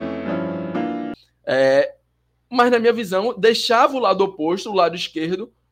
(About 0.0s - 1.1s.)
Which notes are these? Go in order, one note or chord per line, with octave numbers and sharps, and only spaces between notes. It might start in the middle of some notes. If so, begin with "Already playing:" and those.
Already playing: F2 E3 A3 C#4
G2 F3 C#4 E4
E3 A#3 D4 F4